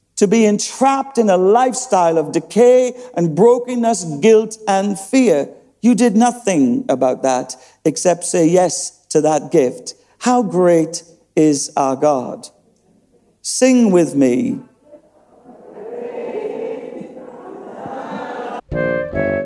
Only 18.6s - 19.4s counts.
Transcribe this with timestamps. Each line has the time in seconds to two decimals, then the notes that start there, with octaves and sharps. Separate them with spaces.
18.72 A#1 E2 D#3 C5 D5
19.13 G1 F2 D#3 C#5 E5